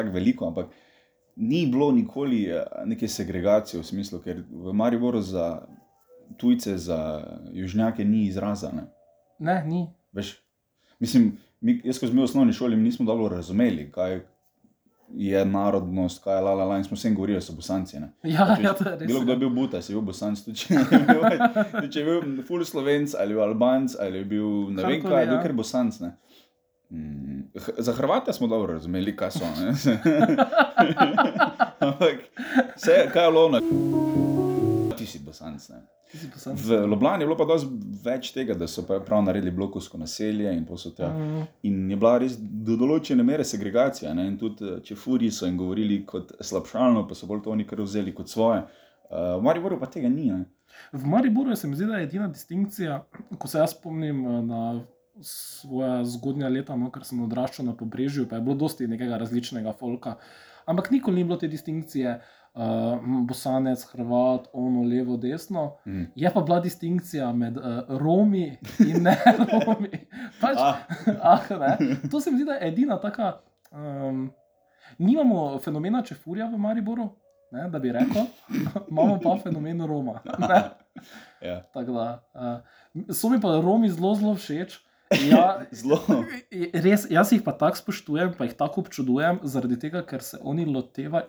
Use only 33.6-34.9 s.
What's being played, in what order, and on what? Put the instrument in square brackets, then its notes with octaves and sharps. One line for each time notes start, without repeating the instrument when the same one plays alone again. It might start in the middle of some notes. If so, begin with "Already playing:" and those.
Already playing: [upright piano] E4
C#3
D#4
C#3
F#4
A2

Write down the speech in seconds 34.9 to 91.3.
ti si bosanc. Ne? V Ljubljani je bilo pa dosti več tega, da so prav naredili blokovsko naselje in posod. Mm. In je bila res do določene mere segregacija. Ne? In tudi eh, če furi so jim govorili kot slabšalno, pa so bolj to oni kar vzeli kot svoje. Uh, v Mariboru pa tega ni. Ne? V Mariboru se mi zdi, da je edina distinkcija, ko se jaz spomnim eh, na svoje zgodnja leta, no, ker sem odraščal na pobrežju, pa je bilo dosti nekega različnega folka. Ampak nikoli ni bilo te distinkcije, uh, bosanec, hrvat, ono, levo, desno. Mm. Je pa bila distinkcija med uh, Romi in ne Romi. Pač, Ah, ah, ne. To se mi zdi, da je edina taka. Um, nimamo fenomena čefurja v Mariboru, ne, da bi rekel, imamo pa fenomen Roma. Ja. Tako da, uh, so mi pa Romi zelo, zelo všeč. Ja, Zelo. res, jaz jih pa tako spoštujem, pa jih tako občudujem, zaradi tega, ker se oni lotevajo,